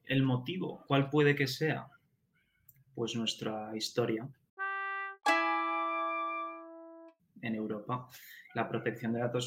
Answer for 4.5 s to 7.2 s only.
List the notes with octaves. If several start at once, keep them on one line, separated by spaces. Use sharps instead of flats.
G4
E4 G#5 D6